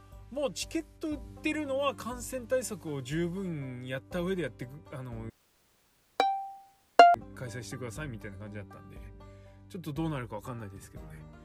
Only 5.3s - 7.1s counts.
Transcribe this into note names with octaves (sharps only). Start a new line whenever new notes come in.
G5
F5